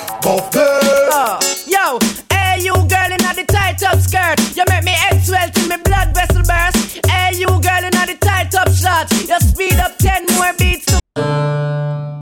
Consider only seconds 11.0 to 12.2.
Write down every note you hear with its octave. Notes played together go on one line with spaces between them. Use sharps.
D3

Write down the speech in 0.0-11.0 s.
Buffy. Oh, yo, hey you girl in the tight up skirt, you make me head swell till me blood vessel burst. Hey you girl in the tight up shot, you speed up ten more beats to